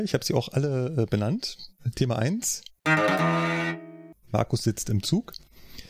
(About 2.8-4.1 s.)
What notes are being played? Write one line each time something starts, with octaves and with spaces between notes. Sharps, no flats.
D#3
G#2
F#2
E2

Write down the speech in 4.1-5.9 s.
Markus sitzt im Zug.